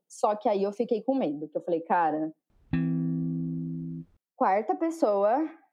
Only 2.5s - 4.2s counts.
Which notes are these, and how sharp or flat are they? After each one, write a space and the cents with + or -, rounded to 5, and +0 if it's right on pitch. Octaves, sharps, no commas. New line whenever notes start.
E3 +0 C4 -20